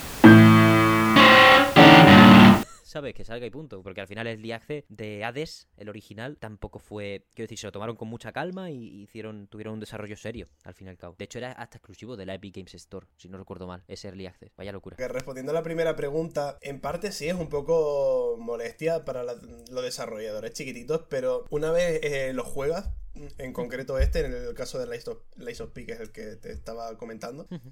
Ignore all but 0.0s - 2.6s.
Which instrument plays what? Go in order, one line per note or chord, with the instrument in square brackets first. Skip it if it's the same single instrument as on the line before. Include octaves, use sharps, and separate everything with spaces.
[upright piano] A2 E3 G6
[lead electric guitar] C#4 C5
[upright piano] D3 C#4 D#4 [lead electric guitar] E3 G4
[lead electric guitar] G2 A#2